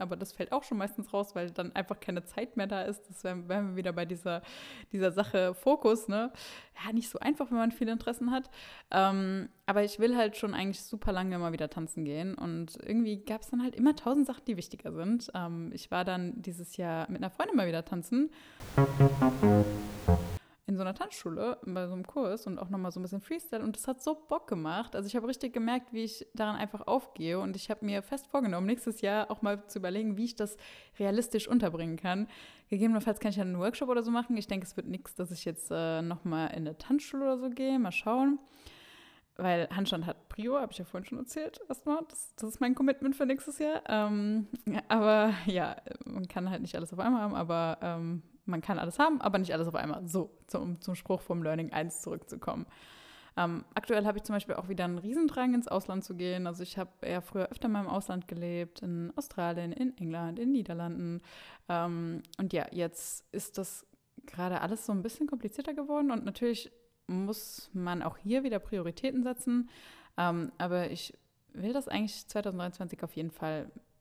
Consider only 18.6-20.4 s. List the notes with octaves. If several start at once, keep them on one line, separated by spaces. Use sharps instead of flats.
C#3
C#3
C3
G#2
F2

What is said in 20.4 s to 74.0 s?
in so einer Tanzschule bei so einem Kurs und auch nochmal so ein bisschen Freestyle und das hat so Bock gemacht. Also ich habe richtig gemerkt, wie ich daran einfach aufgehe und ich habe mir fest vorgenommen, nächstes Jahr auch mal zu überlegen, wie ich das realistisch unterbringen kann. Gegebenenfalls kann ich einen Workshop oder so machen. Ich denke, es wird nichts, dass ich jetzt äh, nochmal in eine Tanzschule oder so gehe. Mal schauen weil Handstand hat Prio, habe ich ja vorhin schon erzählt, erstmal. Das, das ist mein Commitment für nächstes Jahr. Ähm, aber ja, man kann halt nicht alles auf einmal haben, aber ähm, man kann alles haben, aber nicht alles auf einmal. So, zum, zum Spruch vom Learning 1 zurückzukommen. Ähm, aktuell habe ich zum Beispiel auch wieder einen Riesendrang, ins Ausland zu gehen. Also ich habe ja früher öfter mal im Ausland gelebt, in Australien, in England, in Niederlanden. Ähm, und ja, jetzt ist das gerade alles so ein bisschen komplizierter geworden und natürlich muss man auch hier wieder Prioritäten setzen. Ähm, aber ich will das eigentlich 2023 auf jeden Fall